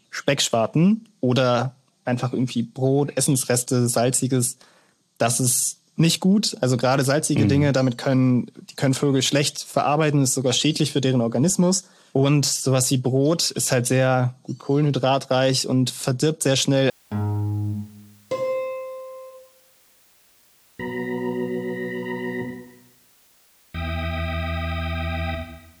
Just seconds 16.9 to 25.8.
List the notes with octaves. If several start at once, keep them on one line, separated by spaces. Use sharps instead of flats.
G#2
C5
B2 F#3 B3 A#5 B5
E2 E5 G5 D#6